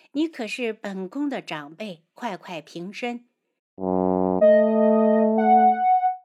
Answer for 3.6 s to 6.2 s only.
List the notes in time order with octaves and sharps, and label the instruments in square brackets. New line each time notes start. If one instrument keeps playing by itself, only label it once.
[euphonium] F#2
[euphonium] A3 [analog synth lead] D#5
[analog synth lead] F#5